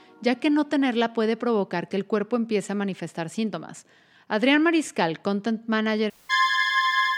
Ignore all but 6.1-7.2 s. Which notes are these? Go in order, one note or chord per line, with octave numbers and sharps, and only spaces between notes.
C6 G#6 A6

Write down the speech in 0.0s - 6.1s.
ya que no tenerla puede provocar que el cuerpo empiece a manifestar síntomas. Adrián Mariscal, Content Manager